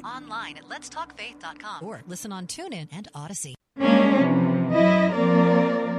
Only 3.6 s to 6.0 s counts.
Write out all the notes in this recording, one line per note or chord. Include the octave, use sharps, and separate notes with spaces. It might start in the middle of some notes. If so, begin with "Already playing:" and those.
G3 G#3 A#3 C#4 D4
C3 E3 F3
F#2 F#3 E4 D#5
F3 A#3 C4 A#4 D5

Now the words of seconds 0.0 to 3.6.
Online at letstalkfaith.com or listen on TuneIn and Odyssey.